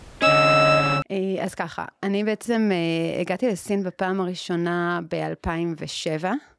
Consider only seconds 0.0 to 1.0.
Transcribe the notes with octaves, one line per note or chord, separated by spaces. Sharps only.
D3 C#4 D#5 E6